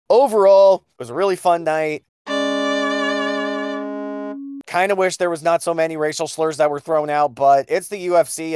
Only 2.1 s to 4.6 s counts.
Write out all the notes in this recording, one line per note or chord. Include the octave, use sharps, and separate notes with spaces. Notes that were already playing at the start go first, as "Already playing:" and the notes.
G#3 C#4 D5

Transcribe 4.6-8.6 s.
Kind of wish there was not so many racial slurs that were thrown out, but it's the UFC.